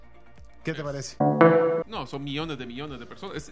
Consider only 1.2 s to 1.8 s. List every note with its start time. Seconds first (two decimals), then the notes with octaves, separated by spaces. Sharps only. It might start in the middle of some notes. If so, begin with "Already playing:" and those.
Already playing: D2
1.41 E3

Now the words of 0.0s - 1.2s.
¿Qué te parece?